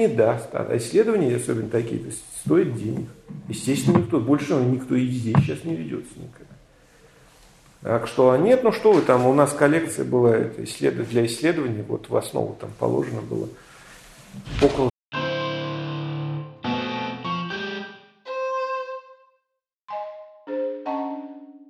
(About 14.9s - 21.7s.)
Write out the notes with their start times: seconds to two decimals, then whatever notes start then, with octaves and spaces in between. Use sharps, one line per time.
15.13 D3 C4 E4 C6 G6
16.64 B2 A3 C4
17.25 F3 C#6
17.50 G#3 G4 G6
18.26 C5
19.88 D#5 G#5 C6
20.47 D4 G#4 C5
20.85 C#4 D#5 F#5 A5 A#5 C#6
21.10 D4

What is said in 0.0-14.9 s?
не даст. А исследования, особенно такие, стоят денег. Естественно, никто, больше никто и здесь сейчас не ведется никогда. Так что, а нет, ну что вы там, у нас коллекция была для исследований, вот в основу там положено было около